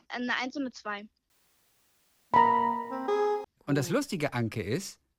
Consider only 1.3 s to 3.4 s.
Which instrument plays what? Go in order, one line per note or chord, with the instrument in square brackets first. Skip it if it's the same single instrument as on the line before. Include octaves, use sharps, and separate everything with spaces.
[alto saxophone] A#3 [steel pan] A#5 B5
[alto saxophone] C4
G#4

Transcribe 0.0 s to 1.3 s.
Eine 1 und eine 2.